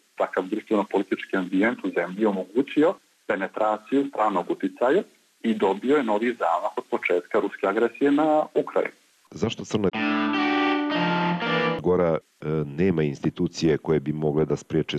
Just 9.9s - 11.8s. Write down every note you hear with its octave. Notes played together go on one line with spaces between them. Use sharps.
A2 D4
F#4 G4
F3 D#4
E3 A#3 D4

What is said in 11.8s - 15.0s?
Gora e, nema institucije koje bi mogle da spriječe